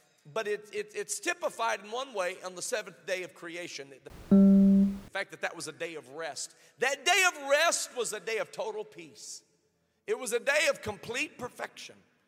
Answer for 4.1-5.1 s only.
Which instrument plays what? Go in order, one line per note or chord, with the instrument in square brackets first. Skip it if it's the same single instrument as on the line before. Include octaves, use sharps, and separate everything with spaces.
[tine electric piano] G3